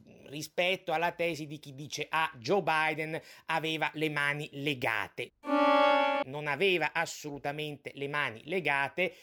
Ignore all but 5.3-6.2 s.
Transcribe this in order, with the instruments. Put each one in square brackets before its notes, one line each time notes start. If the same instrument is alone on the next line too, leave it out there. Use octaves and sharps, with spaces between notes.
[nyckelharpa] C#4 D4